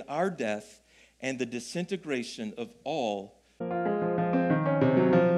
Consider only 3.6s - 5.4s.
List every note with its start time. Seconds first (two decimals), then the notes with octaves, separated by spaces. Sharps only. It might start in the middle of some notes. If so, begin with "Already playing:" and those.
Already playing: F3 A#3 A#4
3.71 F4
3.85 G#3
4.02 F3
4.18 F3
4.33 C4
4.50 D#3
4.66 C#4
4.81 C3
4.97 F#3
5.13 F3